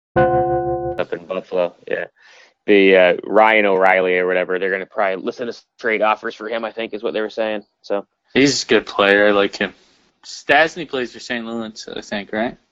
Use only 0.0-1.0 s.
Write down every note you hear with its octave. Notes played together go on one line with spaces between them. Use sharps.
C#2 B2 F4 C5 F#5 F#6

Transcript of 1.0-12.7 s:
up in Buffalo. Yeah. The uh, Ryan O'Reilly or whatever, they're going to probably listen to trade offers for him. I think is what they were saying. So He's a good player. I like him. Stastny plays for St. Louis, I think, right?